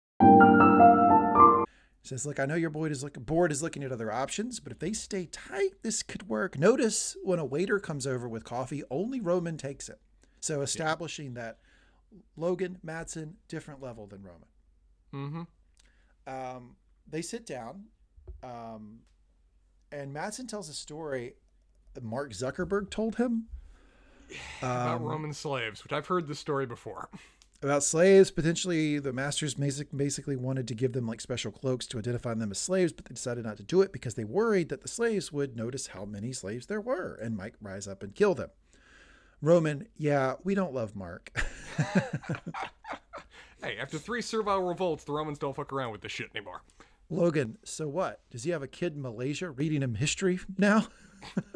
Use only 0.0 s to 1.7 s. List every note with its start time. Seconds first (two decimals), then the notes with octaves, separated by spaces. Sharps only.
0.20 A2 G3 A#3 D4 G5
0.40 F6
0.60 E6
0.80 F5
1.10 A5
1.35 D6
1.40 C6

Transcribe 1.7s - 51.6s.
Says, "Look, I know your board is look- board is looking at other options, but if they stay tight, this could work." Notice when a waiter comes over with coffee, only Roman takes it. So establishing that Logan Matsson different level than Roman. Mm-hmm. Um, they sit down, um, and Matsson tells a story Mark Zuckerberg told him About Roman slaves, which I've heard the story before. about slaves. Potentially, the masters basically wanted to give them like special cloaks to identify them as slaves, but they decided not to do it because they worried that the slaves would notice how many slaves there were and might rise up and kill them. Roman, yeah, we don't love Mark. Hey, after three servile revolts, the Romans don't fuck around with this shit anymore. Logan, so what? Does he have a kid in Malaysia reading him history now?